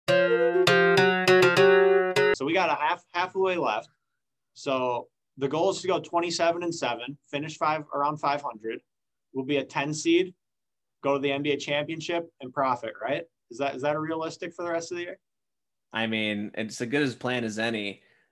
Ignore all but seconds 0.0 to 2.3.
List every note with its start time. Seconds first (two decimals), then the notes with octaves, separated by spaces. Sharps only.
0.08 F3 C#5
0.29 A#4
0.38 B4
0.53 F#4
0.67 F3 G#4
0.72 G4
0.97 F#3
1.27 F#3 F#4
1.42 F3
1.57 F#3 G4
2.16 F#3 G#4